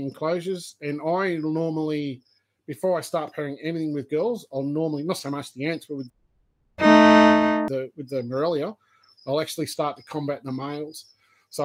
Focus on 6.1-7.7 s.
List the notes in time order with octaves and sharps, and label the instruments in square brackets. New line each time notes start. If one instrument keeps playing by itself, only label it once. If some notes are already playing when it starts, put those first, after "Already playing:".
[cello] A3 D#4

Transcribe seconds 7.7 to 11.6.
the with the Morelia, I'll actually start to combat the males. So